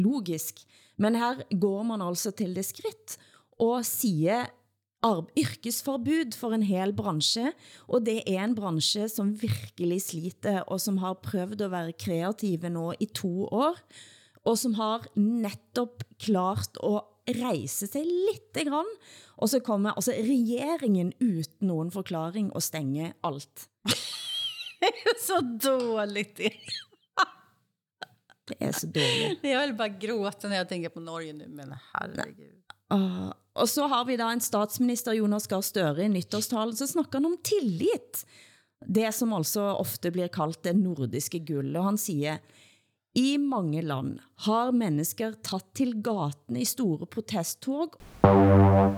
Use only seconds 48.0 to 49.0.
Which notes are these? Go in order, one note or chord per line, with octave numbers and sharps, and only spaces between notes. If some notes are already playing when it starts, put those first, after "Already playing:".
G2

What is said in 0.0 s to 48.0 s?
logisk, men her går man altså til det skridt og siger arb yrkesforbud for en hel branche, og det er en branche som virkelig sliter, og som har prøvet at være kreative nå i to år, og som har netop klart at rejse sig lidt grann, og så kommer altså regeringen uden nogen forklaring og stenge alt. så dåligt det är så dåligt. Jag vill bara gråta när jag tänker på Norge nu, men herregud. Uh, og så har vi da en statsminister, Jonas Gahr Støre, i nytårstalen, så snakker han om tillit. Det som altså ofte blir kaldt det nordiske guld, og han siger, i mange land har mennesker tatt til gaten i store protesttog